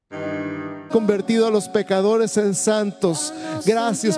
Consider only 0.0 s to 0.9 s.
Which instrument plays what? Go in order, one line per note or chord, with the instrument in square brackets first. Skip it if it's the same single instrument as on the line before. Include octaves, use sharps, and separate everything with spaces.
[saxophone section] G2 D#3 E3 D#4